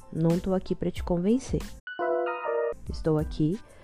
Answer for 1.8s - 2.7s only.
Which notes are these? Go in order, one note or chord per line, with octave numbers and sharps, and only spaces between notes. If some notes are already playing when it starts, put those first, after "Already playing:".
F#6
F4 B4 E5
A#5 D#6 F6
A#4 D5 D#5 A#5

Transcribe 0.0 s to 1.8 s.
Não estou aqui para te convencer,